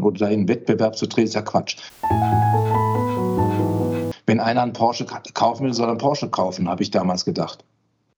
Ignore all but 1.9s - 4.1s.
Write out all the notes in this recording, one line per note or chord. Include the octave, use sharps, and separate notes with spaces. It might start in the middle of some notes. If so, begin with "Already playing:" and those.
A5
A2 G#5
F#5
A2 G#5
G#5
A3 A5
A5
A3 B5
B3 B5
F#3
G#2 A5
E3
B3